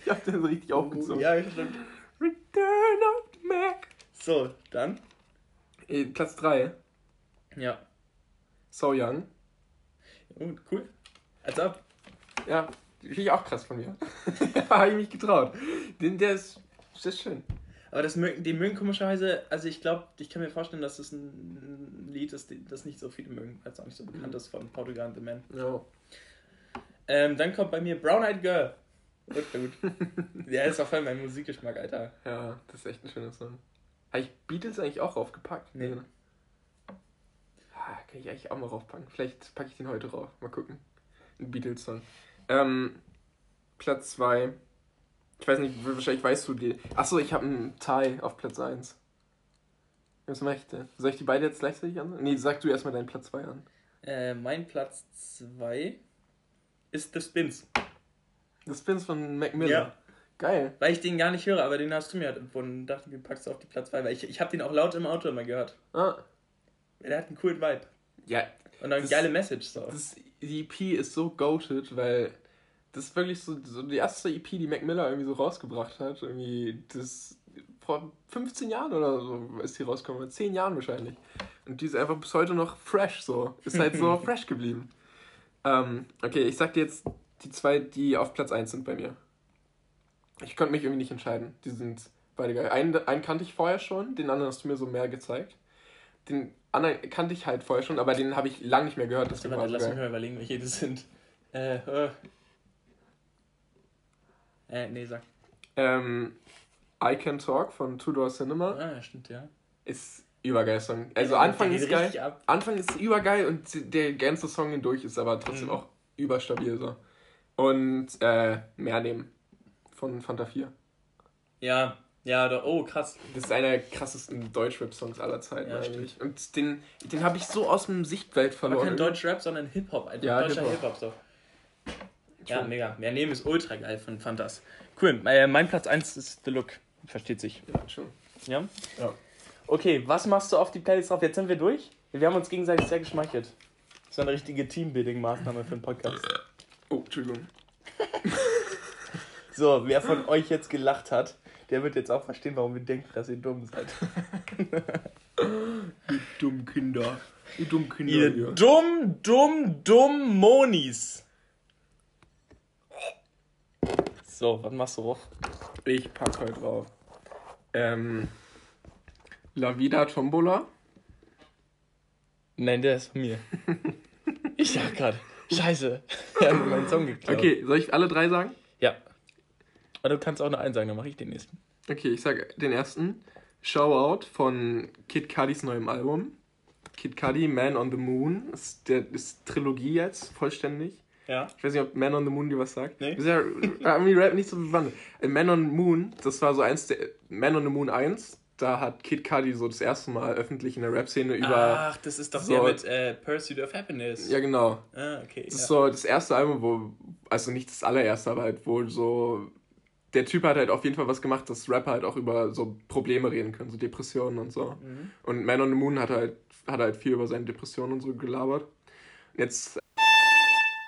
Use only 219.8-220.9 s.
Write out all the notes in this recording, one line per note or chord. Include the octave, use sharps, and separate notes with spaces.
A5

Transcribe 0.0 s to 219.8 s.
Ich hab den so richtig aufgezogen. Ja, stimmt. Return of the Mac. So, dann. Äh, Platz 3. Ja. So Young. Oh, cool. Als ob. Ja, finde ich auch krass von mir. Habe ich mich getraut. Den, der ist, das ist schön. Aber das mögen, die mögen komischerweise, also ich glaube, ich kann mir vorstellen, dass das ein Lied ist, das nicht so viele mögen, weil es auch nicht so bekannt ist von Portugal and the Man. Ja. Ähm, dann kommt bei mir Brown Eyed Girl. Ultra gut. Der ist auch voll mein Musikgeschmack, Alter. Ja, das ist echt ein schöner Song. Habe ich Beatles eigentlich auch raufgepackt? Nee. Ah, kann ich eigentlich auch mal raufpacken. Vielleicht packe ich den heute rauf. Mal gucken. Ein Beatles-Song. Ähm, Platz 2. Ich weiß nicht, wahrscheinlich weißt du die. Achso, ich habe einen Tie auf Platz 1. Was möchte? Soll ich die beide jetzt gleichzeitig an? Nee, sag du erstmal deinen Platz 2 an. Äh, mein Platz 2 ist The Spins. Das Spins von Mac Miller. Ja. Geil. Weil ich den gar nicht höre, aber den hast du mir empfohlen und dachte, wie packst du auf die Platz 2? Weil ich, ich habe den auch laut im Auto immer gehört. Ah. Der hat einen coolen Vibe. Ja, Und eine Das- geile Message. So. Das, die EP ist so goated, weil das ist wirklich so, so die erste EP, die Mac Miller irgendwie so rausgebracht hat. Irgendwie das vor 15 Jahren oder so ist die rausgekommen, 10 Jahren wahrscheinlich. Und die ist einfach bis heute noch fresh so. Ist halt so fresh geblieben. Ähm, okay, ich sag dir jetzt die zwei, die auf Platz 1 sind bei mir. Ich konnte mich irgendwie nicht entscheiden. Die sind beide geil. Einen, einen kannte ich vorher schon, den anderen hast du mir so mehr gezeigt. Den anderen kannte ich halt vorher schon, aber den habe ich lange nicht mehr gehört. War Warte, lass mich mal überlegen, welche das sind. Äh, äh. Äh, nee, sag. Ähm, I Can Talk von Two Door Cinema Ah, stimmt, ja. ist übergeil Song. Also Der Anfang ist geil. ab. Anfang ist übergeil und der ganze Song hindurch ist aber trotzdem Mhm. auch überstabil so. Und äh, mehr nehmen von Fanta 4. Ja, ja, doch. Oh, krass. Das ist einer der krassesten Deutschrap-Songs aller Zeiten Ja, eigentlich. Und den, den habe ich so aus dem Sichtfeld Aber verloren. kein Deutsch-Rap, sondern Hip-Hop. Einfach Ja, deutscher Hip-Hop. Hip-Hop. Ja, mega. Mehr nehmen ist ultra geil von Fantas. Cool. Äh, mein Platz 1 ist The Look. Versteht sich. Ja, schon. Ja? Ja. Okay, was machst du auf die Playlist drauf? Jetzt sind wir durch. Wir haben uns gegenseitig sehr geschmeichelt. Das war eine richtige Teambuilding-Maßnahme für einen Podcast. Oh, Entschuldigung. So, wer von euch jetzt gelacht hat, der wird jetzt auch verstehen, warum wir denken, dass ihr dumm seid. Ihr dummen Kinder. Ihr dummen Kinder. Ihr hier. dumm, dumm, dumm Monis. So, was machst du drauf? Ich pack heute drauf. Ähm, La Vida Tombola. Nein, der ist von mir. Ich sag grad. Scheiße. Hat mir meinen Song geklaut. Okay, soll ich alle drei sagen? Ja. Aber du kannst auch noch einen sagen, dann mache ich den nächsten. Okay, ich sag den ersten. Show Out von Kid Cudis neuem Album. Kid Cudi, Man on the Moon. Ist, der ist Trilogie jetzt, vollständig. Ja. Ich weiß nicht, ob Man on the Moon dir was sagt. Nee. Ist ja irgendwie Rap nicht so bewandert. Äh, Man on the Moon, das war so eins der. Man on the Moon 1, da hat Kid Cudi so das erste Mal öffentlich in der Rap-Szene über. Ach, das ist doch so- der mit äh, Pursuit of Happiness. Ja, genau. Ah, okay. Das ist ja. so das erste Album, wo, also nicht das allererste, aber halt, wo so, der Typ hat halt auf jeden Fall was gemacht, dass Rapper halt auch über so Probleme reden können, so Depressionen und so. Mhm. Und Man on the Moon hat halt, hat halt viel über seine Depressionen und so gelabert. Jetzt,